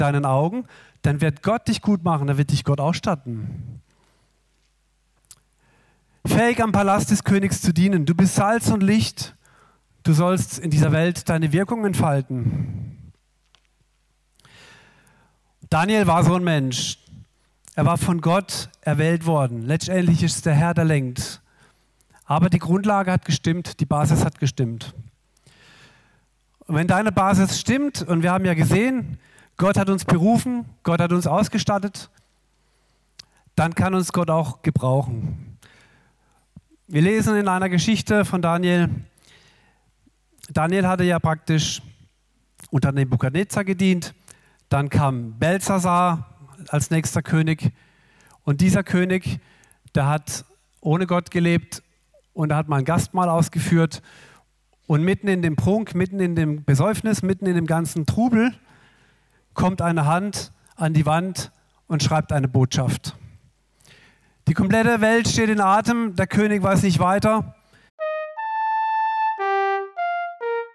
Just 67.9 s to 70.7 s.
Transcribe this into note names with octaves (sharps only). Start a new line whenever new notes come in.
D#5
A5
G4
F5
A#4